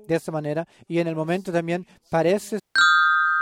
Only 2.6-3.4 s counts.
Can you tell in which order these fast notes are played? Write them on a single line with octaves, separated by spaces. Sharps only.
G6 F6 D#6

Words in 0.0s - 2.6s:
de esa manera y en el momento también parece